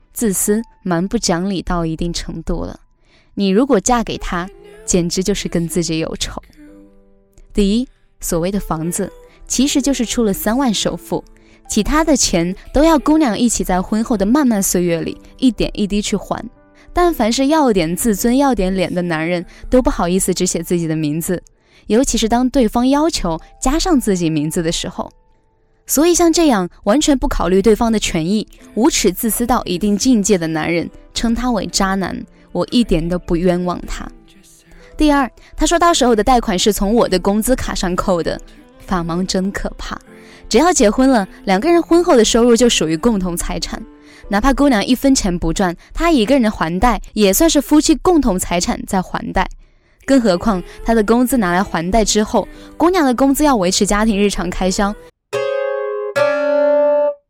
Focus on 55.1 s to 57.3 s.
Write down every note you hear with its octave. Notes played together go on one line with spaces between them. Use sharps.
G#4 C5 C#5
C#4 D4 D5